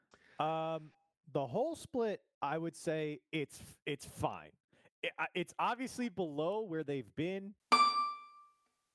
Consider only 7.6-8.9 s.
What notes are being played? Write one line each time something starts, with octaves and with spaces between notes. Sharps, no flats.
D6